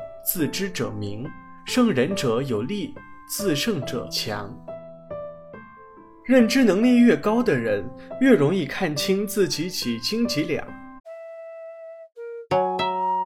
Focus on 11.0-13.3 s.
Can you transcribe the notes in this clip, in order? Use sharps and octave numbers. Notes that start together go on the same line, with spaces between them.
E5
A#4
F#3 G#5
E5 A#5